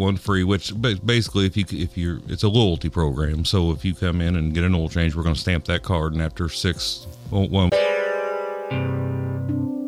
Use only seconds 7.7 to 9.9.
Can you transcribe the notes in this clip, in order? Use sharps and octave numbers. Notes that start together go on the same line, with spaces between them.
G3 G#3 B4 C5 D5
G2 C3
C4 D4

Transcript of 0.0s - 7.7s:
one free. Which basically, if you if you're, it's a loyalty program. So if you come in and get an oil change, we're going to stamp that card, and after six, one